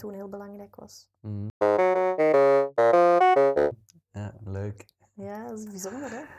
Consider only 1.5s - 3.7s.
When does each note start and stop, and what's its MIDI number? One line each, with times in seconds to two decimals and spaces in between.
1.61 1.76 44
1.78 1.93 54
1.95 2.11 54
2.18 2.32 51
2.34 2.62 49
2.78 2.88 46
2.93 3.20 53
3.21 3.34 66
3.36 3.50 49
3.56 3.66 38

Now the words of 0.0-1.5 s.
toen heel belangrijk was.